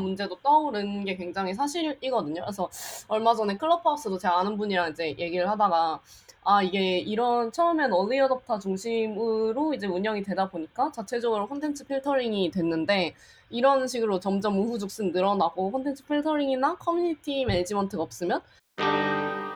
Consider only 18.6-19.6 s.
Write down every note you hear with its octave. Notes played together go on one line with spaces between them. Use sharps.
G2 D3 G3 D4 D#4 G4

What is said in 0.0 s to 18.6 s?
문제도 떠오르는 게 굉장히 사실이거든요. 그래서 얼마 전에 클럽하우스도 제가 아는 분이랑 이제 얘기를 하다가 아, 이게 이런 처음엔 early adopter 중심으로 이제 운영이 되다 보니까 자체적으로 콘텐츠 필터링이 됐는데 이런 식으로 점점 우후죽순 늘어나고 콘텐츠 필터링이나 커뮤니티 매니지먼트가 없으면